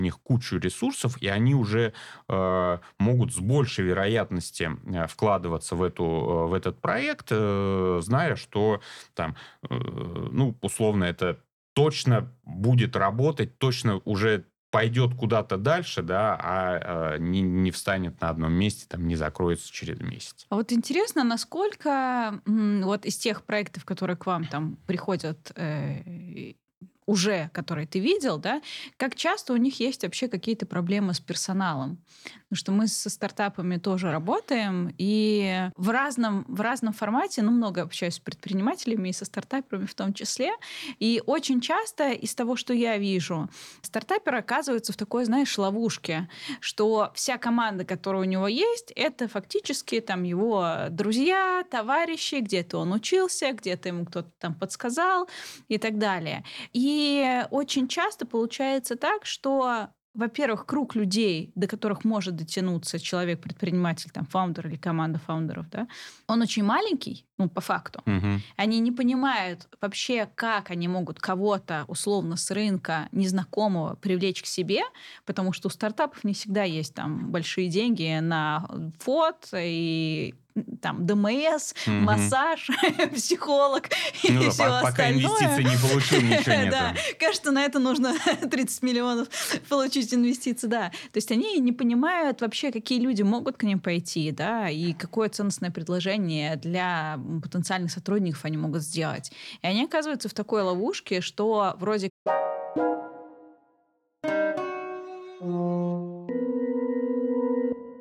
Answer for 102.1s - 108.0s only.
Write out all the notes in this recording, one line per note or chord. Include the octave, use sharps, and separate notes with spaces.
A#4 C#5 D#5 F#5 G5 A#5
D#4 B4 F5 G#5
G3 D#4
F#4
F3
B3 C4 A#4 B4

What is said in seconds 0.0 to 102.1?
них кучу ресурсов, и они уже могут с большей вероятностью вкладываться в, эту, в этот проект, зная, что там, ну, условно, это точно будет работать, точно уже пойдет куда-то дальше, да, а, а не, не встанет на одном месте, там, не закроется через месяц. А вот интересно, насколько вот из тех проектов, которые к вам там приходят э, уже, которые ты видел, да, как часто у них есть вообще какие-то проблемы с персоналом. Потому что мы со стартапами тоже работаем, и в разном, в разном формате, ну, много общаюсь с предпринимателями и со стартаперами в том числе, и очень часто из того, что я вижу, стартапер оказывается в такой, знаешь, ловушке, что вся команда, которая у него есть, это фактически там его друзья, товарищи, где-то он учился, где-то ему кто-то там подсказал и так далее. И очень часто получается так, что во-первых, круг людей, до которых может дотянуться человек-предприниматель, там, фаундер или команда фаундеров, да, он очень маленький, ну, по факту. Мгм. Они не понимают вообще, как они могут кого-то условно с рынка незнакомого привлечь к себе, потому что у стартапов не всегда есть там большие деньги на фот и там ДМС, Мгм. массаж, психолог и Ну да, все по- пока остальное. инвестиций не получил, ничего нету. Да, кажется, на это нужно 30 миллионов получить инвестиции, да. То есть они не понимают вообще, какие люди могут к ним пойти, да, и какое ценностное предложение для потенциальных сотрудников они могут сделать. И они оказываются в такой ловушке, что вроде